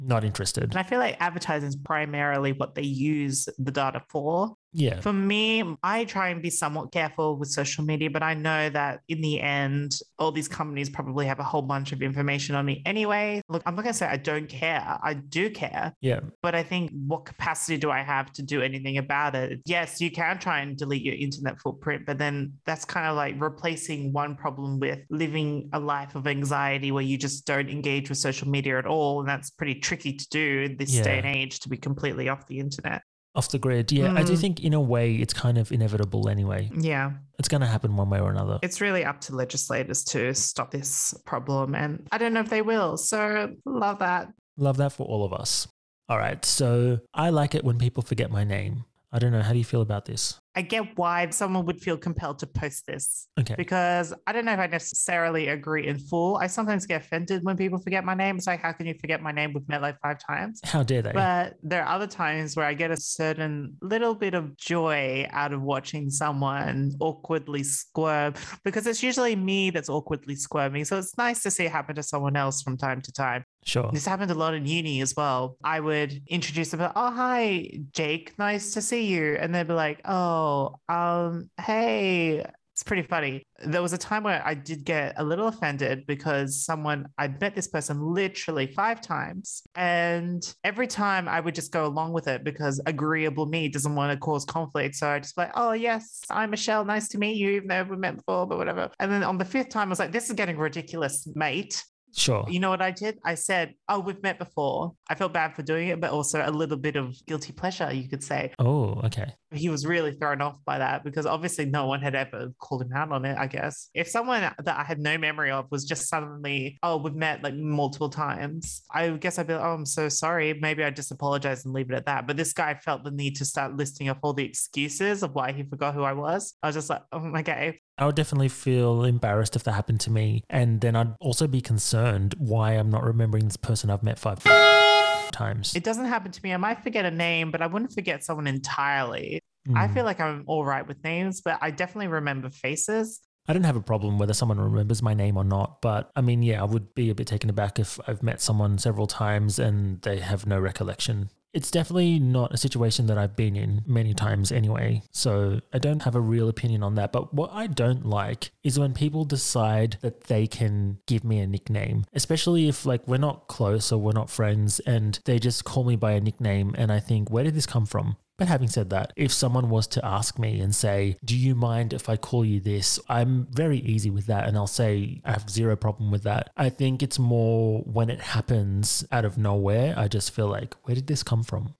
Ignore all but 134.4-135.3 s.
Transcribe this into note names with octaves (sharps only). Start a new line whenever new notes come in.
G#4 E5 F6 C7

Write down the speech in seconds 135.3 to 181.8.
times. It doesn't happen to me. I might forget a name, but I wouldn't forget someone entirely. I Mm. feel like I'm all right with names, but I definitely remember faces. I don't have a problem whether someone remembers my name or not, but I mean, yeah, I would be a bit taken aback if I've met someone several times and they have no recollection. It's definitely not a situation that I've been in many times anyway, so I don't have a real opinion on that. But what I don't like is when people decide that they can give me a nickname, especially if like we're not close or we're not friends and they just call me by a nickname and I think, where did this come from? But having said that, if someone was to ask me and say, Do you mind if I call you this? I'm very easy with that. And I'll say, I have zero problem with that. I think it's more when it happens out of nowhere. I just feel like, Where did this come from?